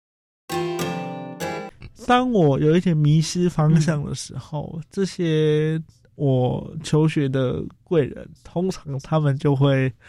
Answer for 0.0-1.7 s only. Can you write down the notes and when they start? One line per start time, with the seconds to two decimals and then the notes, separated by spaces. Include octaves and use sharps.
0.49 E3 E4 F4 G4 G5
0.79 C3 D#3 F3 D4 A4
1.40 G3 E4 G#4 A#4 C5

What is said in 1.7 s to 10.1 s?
当我有一点迷失方向的时候，这些我求学的贵人通常他们就会